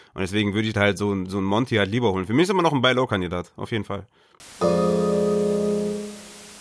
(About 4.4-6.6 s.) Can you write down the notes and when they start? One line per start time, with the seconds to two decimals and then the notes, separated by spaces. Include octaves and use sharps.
4.62 F2 G#3 D5 D#6